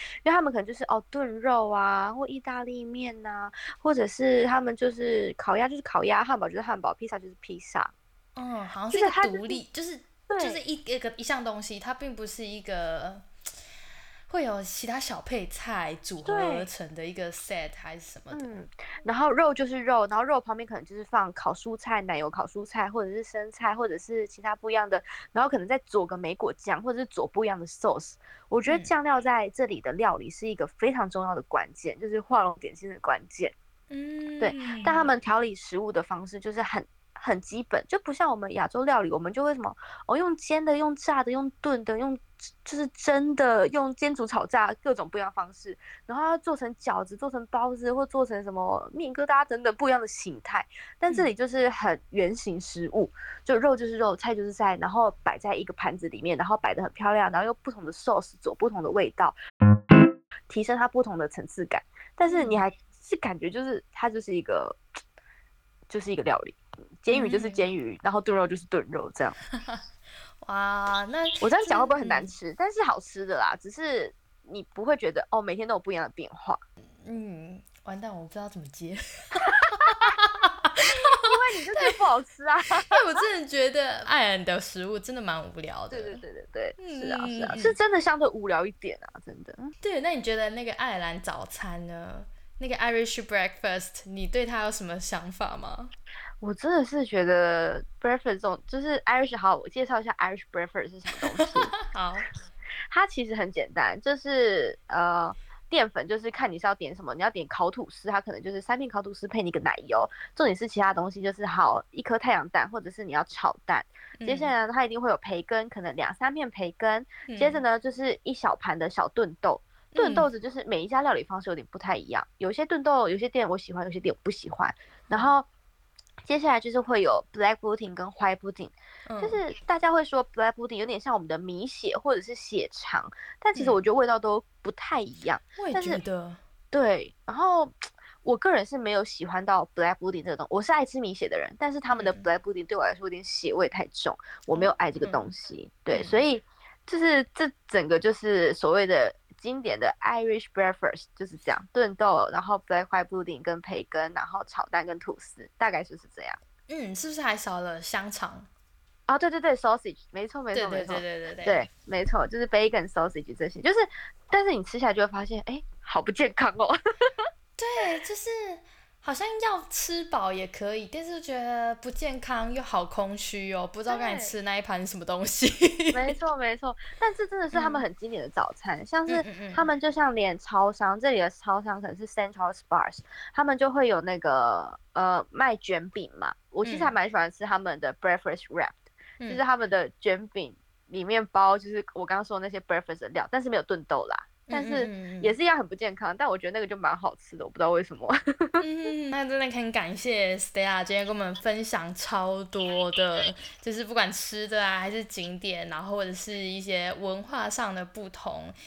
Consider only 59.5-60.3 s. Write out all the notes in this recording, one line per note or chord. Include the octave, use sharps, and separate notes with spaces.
G#2
D#3 G#3 C4 E4